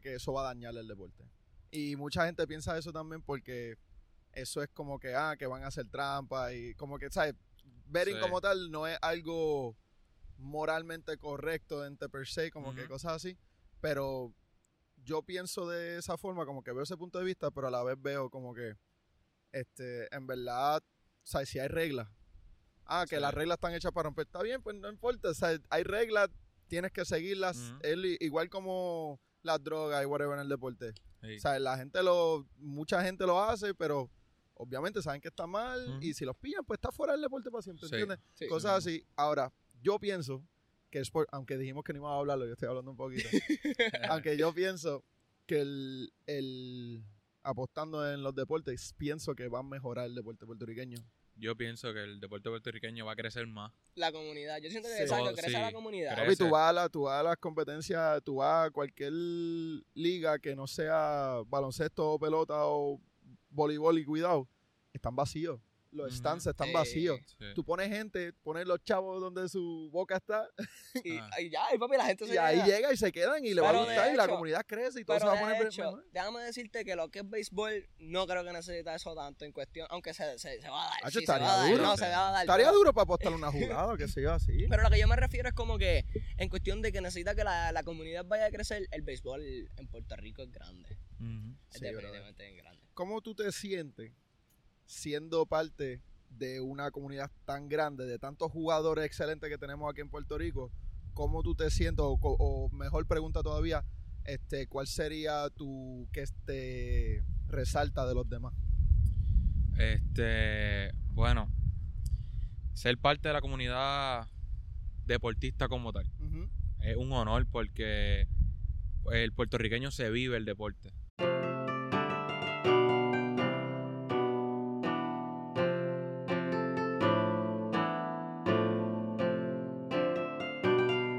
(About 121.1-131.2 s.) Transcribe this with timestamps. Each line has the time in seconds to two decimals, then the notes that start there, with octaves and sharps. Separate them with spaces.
121.19 C3 F3 A3 F5
121.43 E5
121.68 D5
121.92 D3 G3 D4 E5
122.10 E5
122.29 F5
122.42 F5
122.47 E5
122.64 B2 B3 D4 F5
122.89 F5
123.13 G5
123.37 C3 E3 G3 F5
124.09 B2 B3 D4
124.83 E3 B3 D4
125.56 C3 F3 C4
126.28 C3 F3 C4
126.52 A4
126.77 A4
127.01 A2 F3 A3 D4 B4
127.73 E3 B3 D4 E4
128.46 A2 F3 A3 D4 F4
129.19 C3 F3 C4
129.91 D3 F3 C4 E5
130.16 E5
130.40 F5
130.63 B2 G3 D4 G5
130.78 G5
130.89 F5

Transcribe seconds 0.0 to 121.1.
que eso va a dañar el deporte. Y mucha gente piensa eso también porque eso es como que, ah, que van a hacer trampa y como que, ¿sabes? Betting Sí. como tal no es algo moralmente correcto entre per se, como que cosas así. Pero yo pienso de esa forma, como que veo ese punto de vista, pero a la vez veo como que, este, en verdad, ¿sabes? Si hay reglas. Ah, que Sí. las reglas están hechas para romper. Está bien, pues no importa. O sea, hay reglas, tienes que seguirlas. Ujú. Él- igual como las drogas y whatever en el deporte. sí. O sea, la gente lo, mucha gente lo hace, pero obviamente saben que está mal y si los pillan, pues está fuera del deporte para siempre. ¿entiendes? Sí. Cosas así. Ahora, yo pienso que el sport, aunque dijimos que no íbamos a hablarlo, yo estoy hablando un poquito. aunque yo pienso que el, el apostando en los deportes, pienso que va a mejorar el deporte puertorriqueño. Yo pienso que el deporte puertorriqueño va a crecer más. La comunidad. Yo siento que Sí. exacto, Oh, crece sí. la comunidad. Crece. Papi, tú vas, a la, tú vas a las competencias, tú vas a cualquier liga que no sea baloncesto o pelota o voleibol y cuidado, están vacíos. Los Ujú. stands están Sí. vacíos. Sí. Tú pones gente, pones los chavos donde su boca está Y, Ah. y ya, y papi, la gente se y ahí llega. y se quedan y le va a gustar y la comunidad crece y todo se va a poner hecho, mejor. déjame decirte que lo que es béisbol no creo que necesita eso tanto en cuestión, aunque se, se, se va a dar. Hacho, sí, se estaría va a dar, duro. no, se va a dar. Estaría pero- duro para apostar una jugada, que se yo así. Pero lo que yo me refiero es como que en cuestión de que necesita que la, la comunidad vaya a crecer, el béisbol en Puerto Rico es grande. Ujú. Es Sí, definitivamente grande. ¿Cómo tú te sientes siendo parte de una comunidad tan grande, de tantos jugadores excelentes que tenemos aquí en Puerto Rico? ¿Cómo tú te sientes? O, mejor pregunta todavía, este, ¿cuál sería tu que te resalta de los demás? Este, bueno, ser parte de la comunidad deportista como tal es un honor porque el puertorriqueño se vive el deporte.